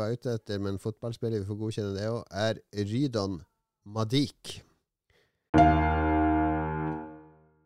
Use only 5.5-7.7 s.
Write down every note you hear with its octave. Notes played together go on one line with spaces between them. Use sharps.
D#2 F5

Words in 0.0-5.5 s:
var ute etter, men fotballspiller, vi får godkjenne det òg, er Rydon Madik.